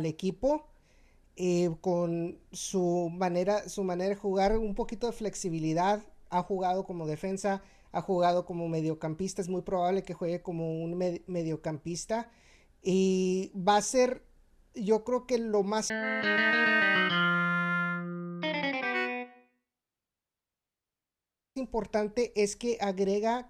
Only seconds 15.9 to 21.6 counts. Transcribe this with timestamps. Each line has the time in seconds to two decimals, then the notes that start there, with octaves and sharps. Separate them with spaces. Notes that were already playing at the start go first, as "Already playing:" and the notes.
Already playing: A3
16.02 C4
16.23 G#3 D#4
16.38 A3
16.53 A#3
16.66 A3
16.82 G3
16.95 F#3
17.10 F3 F4
18.43 D#4
18.54 D4
18.63 C#4
18.73 C4
18.82 B3 G4
18.93 F#4